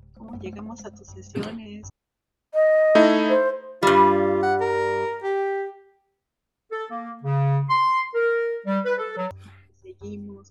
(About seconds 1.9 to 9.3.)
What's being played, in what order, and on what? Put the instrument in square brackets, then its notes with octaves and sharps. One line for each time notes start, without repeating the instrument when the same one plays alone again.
[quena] D#5
[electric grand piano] A3 D#4 E4
[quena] C5
[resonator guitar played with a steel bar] G2 G3 [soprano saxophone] F4
[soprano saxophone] F#5
A#4
G4
[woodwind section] A4
A#3
C#3
C6
A#4
G3
B4
A4
F#3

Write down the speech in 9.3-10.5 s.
¿Cómo seguimos?